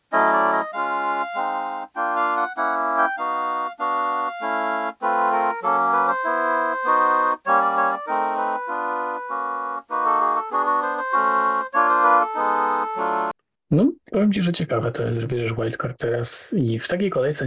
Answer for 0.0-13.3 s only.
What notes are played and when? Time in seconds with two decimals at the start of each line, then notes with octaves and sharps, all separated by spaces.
0.12 F#3 A3 C#4 E4 D#5
0.33 D5
0.53 D#5
0.73 G#3 C#4 F4 F5
1.34 G#3 C4 D#4
1.96 A#3 D4 F4 G5
2.16 F5
2.37 F#5
2.57 A#3 C#4 E4 F#5
2.98 G5
3.17 B3 D#4 F#4 F5
3.79 B3 D4 F#4 F5
4.41 A3 C#4 E4
5.01 A3 C4 F4 B4
5.32 A#4
5.62 F#3 A#3 C#4 A4
5.93 B4
6.08 C5
6.24 B3 E4
6.84 B3 D#4 F#4
7.46 G3 A#3 C#4 C#5
7.62 D5
7.77 C#5
7.92 D5
8.06 A3 C4 D#4 A#4
8.37 B4
8.68 B3 D4 F4
9.29 A#3 C#4 F#4
9.90 A#3 D#4 F#4 B4
10.05 A4
10.21 G#4
10.36 A4
10.51 B3 D4 F#4 G#4
10.66 F#4
10.83 C5
10.98 C5
11.12 A3 C#4 F#4
11.73 A#3 D4 F4 C#5
11.90 C5
12.04 B4
12.20 A4
12.35 G#3 B3 D#4
12.96 F#3 A3 D4 F4